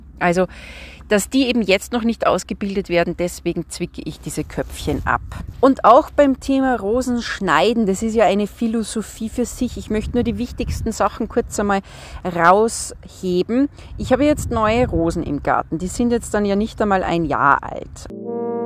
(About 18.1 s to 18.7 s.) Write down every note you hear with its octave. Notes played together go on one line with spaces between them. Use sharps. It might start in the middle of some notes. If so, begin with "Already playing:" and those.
Already playing: A2 G3
A#3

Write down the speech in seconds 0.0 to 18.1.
Also dass die eben jetzt noch nicht ausgebildet werden. Deswegen zwicke ich diese Köpfchen ab. Und auch beim Thema Rosenschneiden, das ist ja eine Philosophie für sich. Ich möchte nur die wichtigsten Sachen kurz einmal rausheben. Ich habe jetzt neue Rosen im Garten. Die sind jetzt dann ja nicht einmal ein Jahr alt.